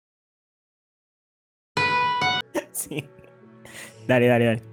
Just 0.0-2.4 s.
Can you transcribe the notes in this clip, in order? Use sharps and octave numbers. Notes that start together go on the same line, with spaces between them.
B4
F#5